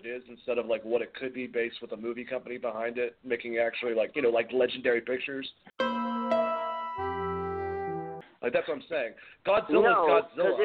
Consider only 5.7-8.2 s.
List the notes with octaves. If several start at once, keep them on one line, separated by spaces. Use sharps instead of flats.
A#3 C5 B5 E6
E5
F2 G4
E3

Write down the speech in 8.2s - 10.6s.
Like that's what I'm saying. Godzilla no, is Godzilla.